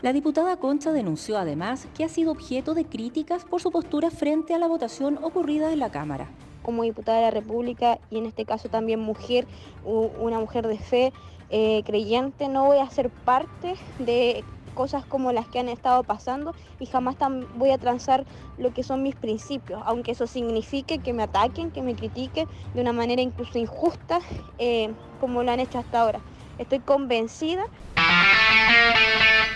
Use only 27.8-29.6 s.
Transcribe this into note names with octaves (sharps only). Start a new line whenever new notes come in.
E3
F3
G3
A3
A3
A#3
A3
A3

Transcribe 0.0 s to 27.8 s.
La diputada Concha denunció además que ha sido objeto de críticas por su postura frente a la votación ocurrida en la Cámara. Como diputada de la República y en este caso también mujer, una mujer de fe, eh, creyente, no voy a ser parte de cosas como las que han estado pasando y jamás voy a transar lo que son mis principios, aunque eso signifique que me ataquen, que me critiquen de una manera incluso injusta eh, como lo han hecho hasta ahora. Estoy convencida